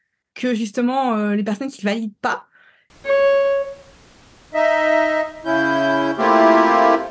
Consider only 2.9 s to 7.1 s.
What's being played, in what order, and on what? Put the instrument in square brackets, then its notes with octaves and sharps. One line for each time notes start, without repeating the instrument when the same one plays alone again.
[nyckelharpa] C#5
[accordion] D#4 D#5 E5
C#3 C#4 E4 G6
A3 A#3 C4 E4 F4 G4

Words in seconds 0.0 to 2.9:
que justement les personnes qui valident pas